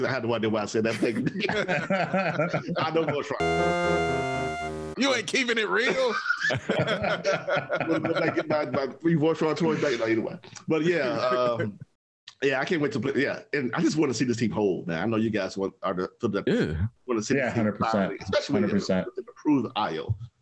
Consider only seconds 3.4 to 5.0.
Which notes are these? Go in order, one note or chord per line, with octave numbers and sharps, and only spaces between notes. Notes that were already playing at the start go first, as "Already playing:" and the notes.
Already playing: E2 F5
F3
E2
C3
D#2
D#2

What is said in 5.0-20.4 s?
You ain't keeping it real. like get my, my three Voltron toys back. No, anyway, but yeah. Um, yeah, I can't wait to play. Yeah, and I just want to see this team hold, man. I know you guys want are the, the yeah. want to see yeah, hundred percent, especially hundred percent improve Ayo.